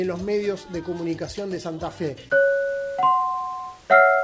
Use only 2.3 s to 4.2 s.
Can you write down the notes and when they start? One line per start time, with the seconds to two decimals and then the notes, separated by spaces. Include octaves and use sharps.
2.31 C#5 F#6
2.98 F#5 C6
3.90 C#5 E5 F#5 E6 F6 C7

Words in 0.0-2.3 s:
en los medios de comunicación de Santa Fe.